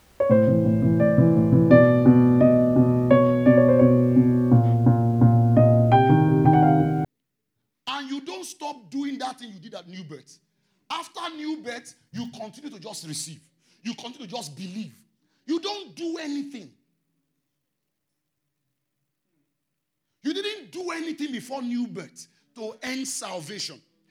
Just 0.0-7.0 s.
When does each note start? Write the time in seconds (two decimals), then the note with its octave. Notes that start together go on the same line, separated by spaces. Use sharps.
0.20 C#5
0.30 A2 C5
0.48 E3
0.65 A2
0.82 E3
1.00 A2 D5
1.18 E3
1.36 A2
1.52 E3
1.70 B2 D5
2.06 B2
2.41 B2 D#5
2.76 B2
3.10 B2 C#5
3.46 B2 D5
3.57 C#5
3.68 C5
3.79 B2 C#5
4.16 B2
4.52 A#2
4.86 A#2
5.21 A#2
5.57 A#2 D#5
5.91 C3 G5
6.09 D#3
6.27 C3
6.45 D#3 G5
6.53 F#5
6.62 C3 F5
6.80 D#3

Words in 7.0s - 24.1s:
And you don't stop doing that thing you did at new birth. After new birth, you continue to just receive. You continue to just believe. You don't do anything. You didn't do anything before new birth to earn salvation.